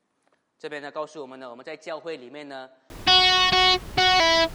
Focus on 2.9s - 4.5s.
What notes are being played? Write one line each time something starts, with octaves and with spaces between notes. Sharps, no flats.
F#4
F#4
F#4
E4